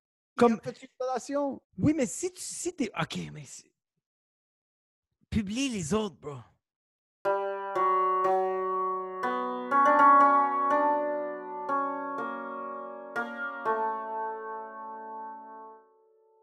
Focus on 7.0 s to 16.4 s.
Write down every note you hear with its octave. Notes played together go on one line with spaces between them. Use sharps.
G3
F#3
F#3
B3
C#4
D4
C#4
C#4
D4
C#4
A#3
A#3
A3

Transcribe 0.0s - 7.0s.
Comme- une. Oui, mais si tu si t'es. OK, mais. Publie les autres, bro.